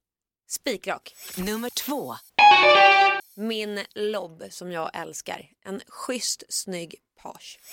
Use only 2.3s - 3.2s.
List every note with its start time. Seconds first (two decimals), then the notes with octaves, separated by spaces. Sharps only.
2.39 G#5
2.51 F#4
2.63 D5
2.75 G4